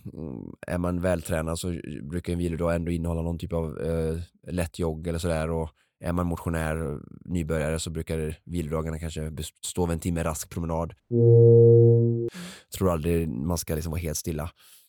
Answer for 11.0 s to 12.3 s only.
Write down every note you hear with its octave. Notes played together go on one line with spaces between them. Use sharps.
A#2